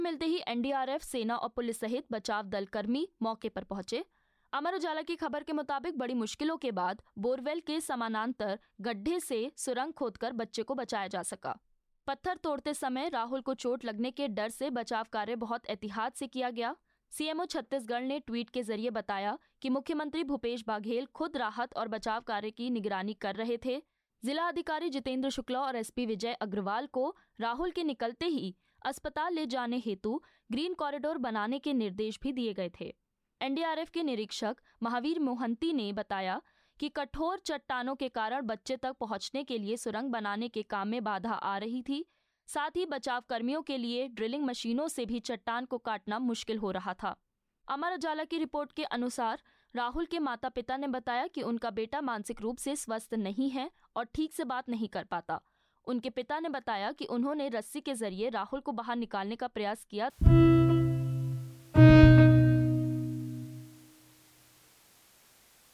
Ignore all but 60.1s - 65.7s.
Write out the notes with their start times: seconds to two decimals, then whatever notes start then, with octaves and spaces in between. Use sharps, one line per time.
60.21 C#3
60.26 C3 E4
61.75 B2 D#4
61.89 C3
62.02 B2